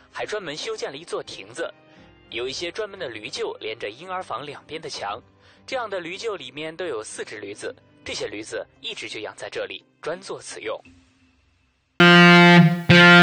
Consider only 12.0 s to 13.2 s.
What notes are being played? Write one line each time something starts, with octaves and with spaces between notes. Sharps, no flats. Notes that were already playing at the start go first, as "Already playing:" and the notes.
Already playing: F3
F3